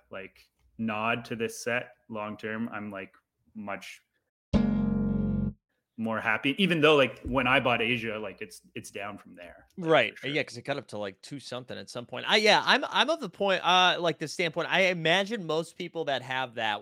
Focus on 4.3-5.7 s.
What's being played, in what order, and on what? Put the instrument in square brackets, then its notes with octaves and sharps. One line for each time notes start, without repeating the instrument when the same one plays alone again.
[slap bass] F#1 G#3 A#3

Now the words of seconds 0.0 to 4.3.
like nod to this set long term i'm like much